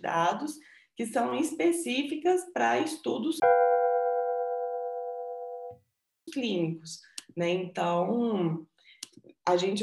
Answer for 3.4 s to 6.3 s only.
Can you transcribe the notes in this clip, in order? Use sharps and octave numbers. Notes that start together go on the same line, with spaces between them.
B4 F5 G5